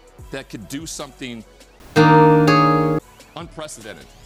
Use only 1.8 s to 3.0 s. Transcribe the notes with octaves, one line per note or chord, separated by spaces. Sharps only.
D#3 A#3 D4
G#4 C#5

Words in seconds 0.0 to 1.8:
that could do something